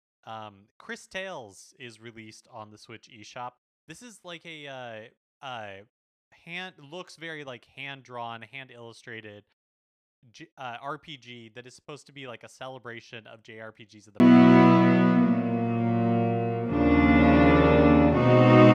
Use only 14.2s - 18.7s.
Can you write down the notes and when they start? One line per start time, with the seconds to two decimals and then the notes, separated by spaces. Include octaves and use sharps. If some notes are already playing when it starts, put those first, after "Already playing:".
Already playing: B2 F#3 B3 E4
15.26 A#2 F#3 A#3
16.71 D#2 C#3 F3 A#3 D4
18.17 B2 G#3 C4 D#4 F#4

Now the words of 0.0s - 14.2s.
um, Cris Tales is released on the Switch eShop. This is like a uh, uh, hand looks very like hand drawn, hand illustrated G- uh, RPG that is supposed to be like a celebration of JRPGs of the